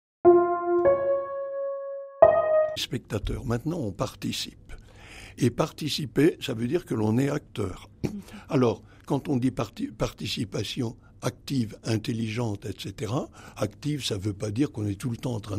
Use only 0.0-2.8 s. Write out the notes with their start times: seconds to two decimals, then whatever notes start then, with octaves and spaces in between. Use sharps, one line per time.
0.25 F4
0.85 C#5
2.22 D#5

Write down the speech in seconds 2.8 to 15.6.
spectateur. Maintenant, on participe. Et participer, ça veut dire que l'on est acteur. Alors, quand on dit participation active, intelligente, etc., active, ça ne veut pas dire qu'on est tout le temps en train